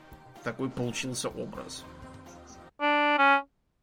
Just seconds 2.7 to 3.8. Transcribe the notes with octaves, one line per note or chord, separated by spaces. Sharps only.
D4
C#4